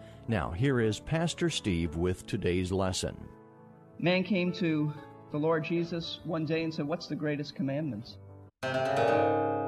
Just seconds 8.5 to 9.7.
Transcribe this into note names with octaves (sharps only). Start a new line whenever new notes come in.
C3
C3
C#3
A#2
G#2